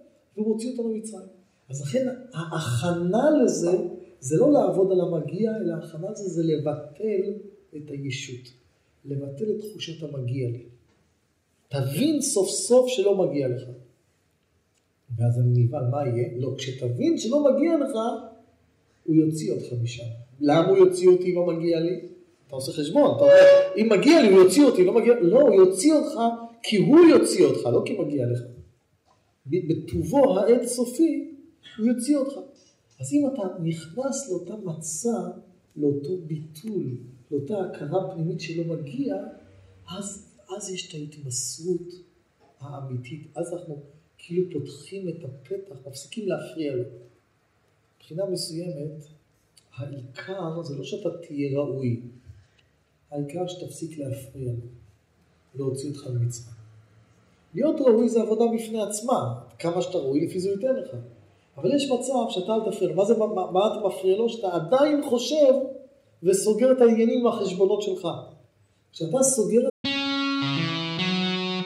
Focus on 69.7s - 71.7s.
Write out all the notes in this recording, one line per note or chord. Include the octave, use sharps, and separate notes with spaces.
C#4
C#3
E3
F#3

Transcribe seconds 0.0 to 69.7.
ומוציא אותנו ממצרים. אז לכן ההכנה לזה זה לא לעבוד על המגיע, אלא ההכנה לזה זה לבטל את הישות. לבטל את תחושת המגיע לי. תבין סוף סוף שלא מגיע לך. ואז אני נבהל, מה יהיה? לא, כשתבין שלא מגיע לך, הוא יוציא אותך משם. למה הוא יוציא אותי לא מגיע לי? אתה עושה חשבון, אתה אומר, אם מגיע לי הוא יוציא אותי, לא מגיע, לא, הוא יוציא אותך כי הוא יוציא אותך, לא כי מגיע לך. בטובו האינסופי, הוא יוציא אותך. אז אם אתה נכנס לאותה מצע, לאותו ביטול, לאותה הכרה פנימית שלא מגיע, אז, אז יש את ההתמסרות האמיתית. אז אנחנו כאילו פותחים את הפתח, מפסיקים להפריע לו. מבחינה מסוימת, העיקר זה לא שאתה תהיה ראוי, העיקר שתפסיק להפריע להוציא אותך ממצרים. להיות ראוי זה עבודה בפני עצמה, כמה שאתה ראוי לפי זה ייתן לך. אבל יש מצב שאתה אל תפריע לו. מה, זה, מה, מה אתה מפריע לו? שאתה עדיין חושב וסוגר את העניינים עם החשבונות שלך. כשאתה סוגר